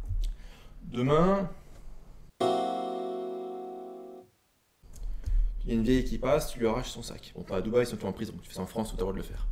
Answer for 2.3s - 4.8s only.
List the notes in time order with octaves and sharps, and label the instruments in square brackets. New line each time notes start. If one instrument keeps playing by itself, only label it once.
[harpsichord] F#3 A#3 C4 E4 F#4 G4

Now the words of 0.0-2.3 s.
Demain,